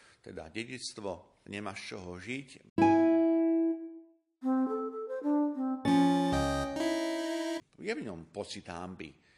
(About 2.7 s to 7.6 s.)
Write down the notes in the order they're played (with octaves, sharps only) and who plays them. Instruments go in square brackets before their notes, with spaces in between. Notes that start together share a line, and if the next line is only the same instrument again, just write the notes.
[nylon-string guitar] E4 G#5
[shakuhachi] C4
A4
A4
C5
D4
C4
[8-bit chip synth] F3 A6 [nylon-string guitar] C#4
[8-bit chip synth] C#2 D#5 G5
D#4 E4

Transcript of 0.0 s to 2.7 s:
teda dedictvo, nemá z čoho žiť,